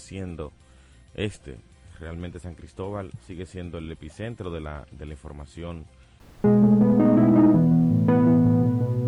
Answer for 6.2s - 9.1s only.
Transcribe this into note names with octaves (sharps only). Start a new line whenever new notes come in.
B2 G#3
B2 A3
B2 B3
B2 D#4
B2 E4
B2 D#4
E3 B3
E3
A2
E3 B3
E3
A2
B2
B2